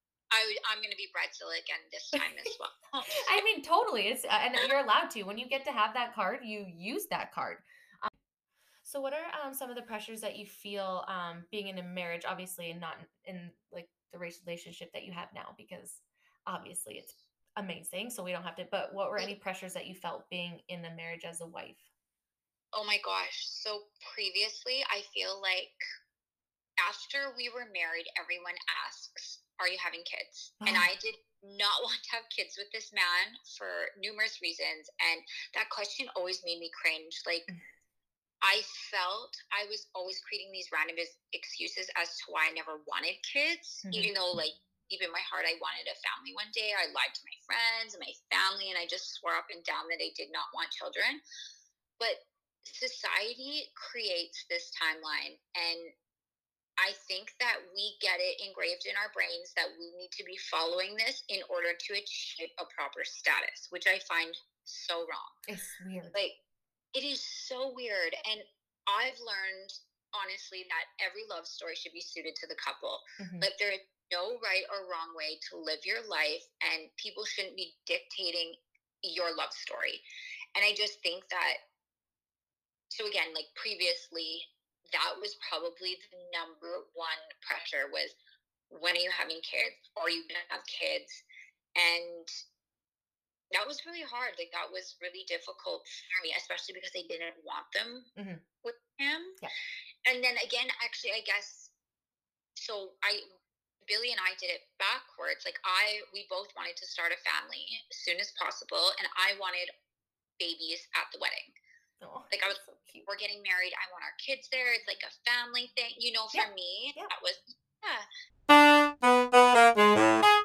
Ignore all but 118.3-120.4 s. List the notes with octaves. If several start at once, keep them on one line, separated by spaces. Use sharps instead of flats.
D4
B3
B3
A#3
G#3
A2
G#4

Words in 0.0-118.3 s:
I, i'm going to be bridezilla again this time as well I mean, totally. It's uh, and you're allowed to when you get to have that card, you use that card. Um, so, what are um, some of the pressures that you feel um, being in a marriage, obviously, and not in, in like the relationship that you have now? Because obviously, it's amazing. So we don't have to. But what were any pressures that you felt being in a marriage as a wife? Oh my gosh. So previously, I feel like after we were married, everyone asks, Are you having kids? And. I did not want to have kids with this man for numerous reasons. And that question always made me cringe. Like, Mm. I felt I was always creating these random excuses as to why I never wanted kids, Mhm. even though, like, deep in my heart, I wanted a family one day. I lied to my friends and my family, and I just swore up and down that I did not want children. But society creates this timeline, and I think that we get it engraved in our brains that we need to be following this in order to achieve a proper status, which I find so wrong It's weird. like it is so weird and i've learned honestly that every love story should be suited to the couple Mhm. but there is no right or wrong way to live your life and people shouldn't be dictating your love story and i just think that so again like previously that was probably the number one pressure was when are you having kids? Are you gonna have kids? And that was really hard. Like that was really difficult for me especially because i didn't want them Mhm. with him. Yeah. and then again actually i guess so i billy and i did it backwards. Like i we both wanted to start a family as soon as possible and i wanted babies at the wedding Oh, like, I was- so we're getting married i want our kids there it's like a family thing you know for Yeah, me yeah. that was yeah